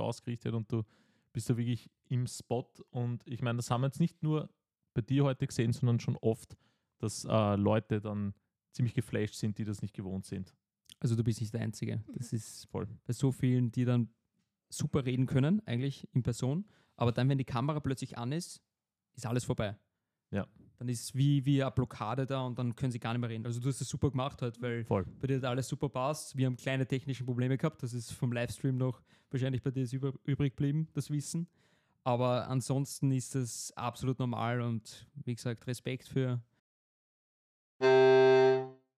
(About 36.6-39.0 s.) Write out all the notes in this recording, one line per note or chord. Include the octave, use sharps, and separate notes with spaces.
C3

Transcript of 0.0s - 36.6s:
ausgerichtet und du bist da wirklich im Spot. Und ich meine, das haben wir jetzt nicht nur bei dir heute gesehen, sondern schon oft, dass äh, Leute dann ziemlich geflasht sind, die das nicht gewohnt sind. Also du bist nicht der Einzige. Das ist Voll. bei so vielen, die dann super reden können, eigentlich in Person. Aber dann, wenn die Kamera plötzlich an ist, ist alles vorbei. Ja. Dann ist wie, wie eine Blockade da und dann können sie gar nicht mehr reden. Also du hast es super gemacht halt, weil Voll. bei dir hat alles super passt. Wir haben kleine technische Probleme gehabt. Das ist vom Livestream noch wahrscheinlich bei dir ist über, übrig geblieben, das Wissen. Aber ansonsten ist das absolut normal und wie gesagt, Respekt für,